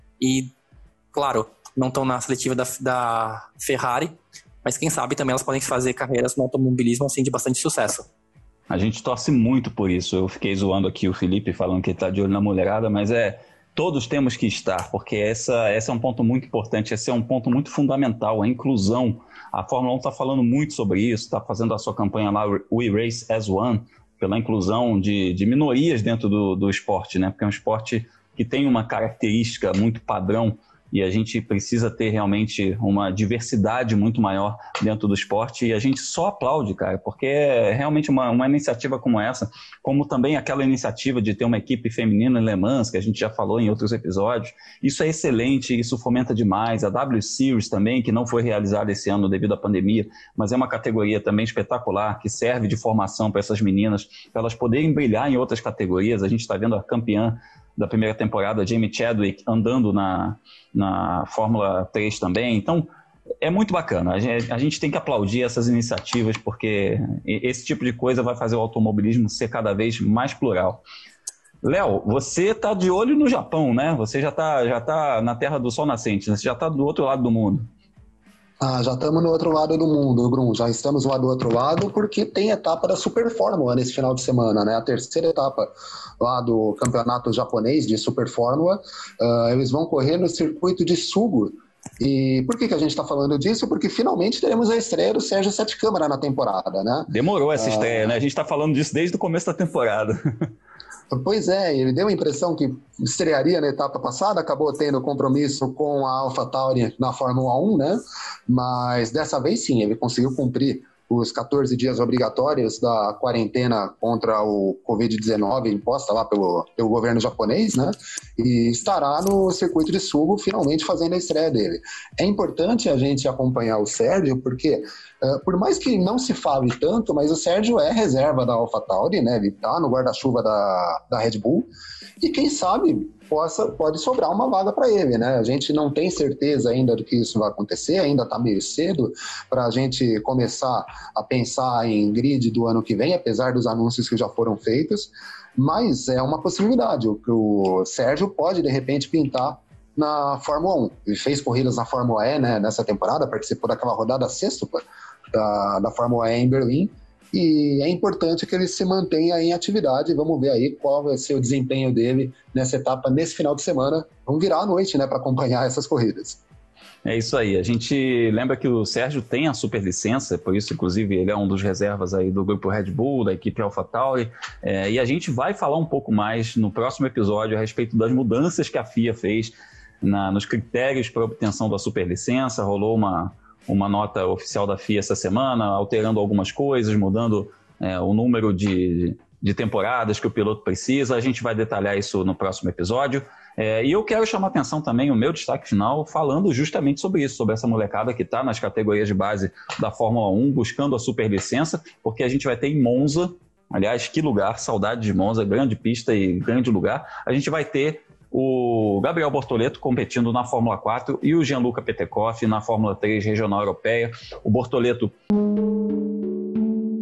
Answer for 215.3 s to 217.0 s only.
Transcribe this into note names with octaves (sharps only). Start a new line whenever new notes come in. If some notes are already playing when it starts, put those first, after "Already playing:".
Already playing: G#3
A4
D4
F#4
A3